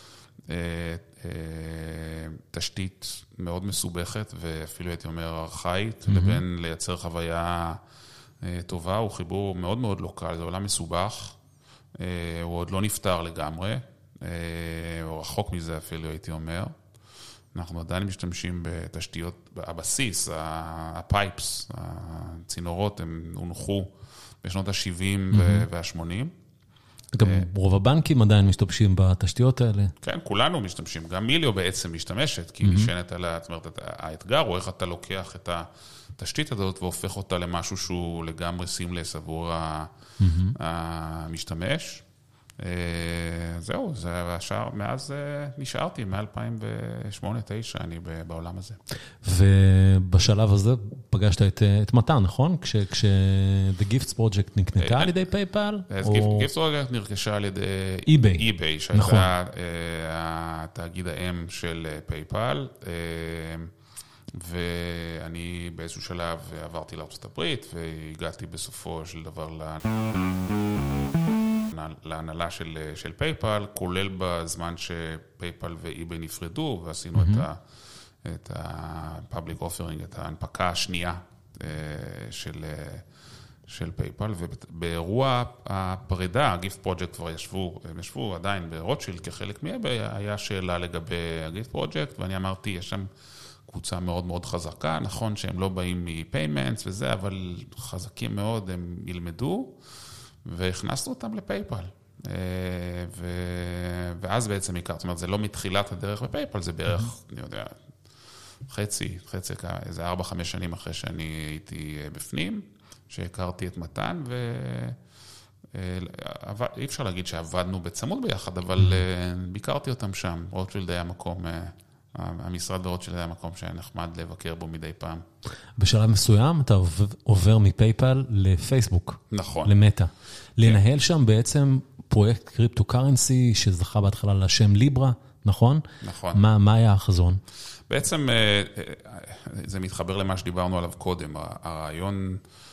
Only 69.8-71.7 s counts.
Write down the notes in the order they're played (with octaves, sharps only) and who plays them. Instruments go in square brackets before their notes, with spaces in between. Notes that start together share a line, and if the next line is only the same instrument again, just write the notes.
[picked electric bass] A2
F#2
G#2
C#2
E3
A3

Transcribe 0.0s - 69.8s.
אה, אה, תשתית מאוד מסובכת, ואפילו הייתי אומר ארכאית, mm-hmm. לבין לייצר חוויה אה, טובה, הוא חיבור מאוד מאוד לוקאלי, זה עולם מסובך, אה, הוא עוד לא נפתר לגמרי, אה, או רחוק מזה אפילו, הייתי אומר. אנחנו עדיין משתמשים בתשתיות, הבסיס, הפייפס, הצינורות, הם הונחו בשנות ה-70 וה-80. גם אה, רוב הבנקים עדיין משתמשים בתשתיות האלה. כן, כולנו משתמשים, גם מיליו בעצם משתמשת, כי היא נשענת על, זאת אומרת, האתגר הוא איך אתה לוקח את התשתית הזאת והופך אותה למשהו שהוא לגמרי סימלס עבור המשתמש. אה, זהו, זה השאר, מאז אה, נשארתי, מ-2008-2009 אני בעולם הזה. ובשלב הזה פגשת את, אה, את מתן, נכון? כש, כש The Gifts Project נקנתה על ידי פייפל? או... Gifts Project נרכשה על ידי eBay, eBay שהייתה נכון. התאגיד האם של פייפל. ואני באיזשהו שלב עברתי לארה"ב והגעתי בסופו של דבר